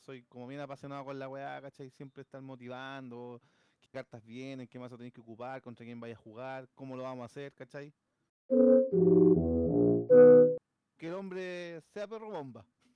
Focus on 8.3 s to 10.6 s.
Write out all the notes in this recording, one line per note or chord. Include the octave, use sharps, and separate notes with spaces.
B3 C#4 A4 C5
G#2 F3 D#4 F#4 G4
E2
A#1
B2 D#3 B3 B4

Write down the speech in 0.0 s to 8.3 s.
sois como bien apasionado con la weá, ¿cachai? Siempre están motivando, qué cartas vienen, qué mazo tenéis que ocupar, contra quién vaya a jugar, cómo lo vamos a hacer, ¿cachai?